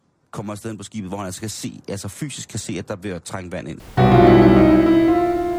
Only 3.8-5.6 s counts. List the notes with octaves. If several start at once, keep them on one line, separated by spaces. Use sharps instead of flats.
B1 B2 G3 F#4
F4
D#4
E4
E4
D#4
E4
E4
F4